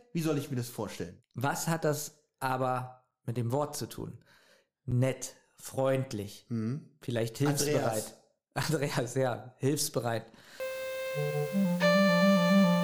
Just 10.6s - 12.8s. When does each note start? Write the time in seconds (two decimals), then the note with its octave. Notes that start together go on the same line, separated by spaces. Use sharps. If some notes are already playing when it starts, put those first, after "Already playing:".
Already playing: C5
11.16 D3
11.32 D3
11.53 G3
11.65 F3
11.80 F3 D5
11.95 G3
12.08 F3
12.22 G3
12.36 F3
12.50 G3
12.64 F3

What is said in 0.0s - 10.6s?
Wie soll ich mir das vorstellen? Was hat das aber mit dem Wort zu tun? Nett, freundlich, vielleicht hilfsbereit. Andreas, ja, hilfsbereit.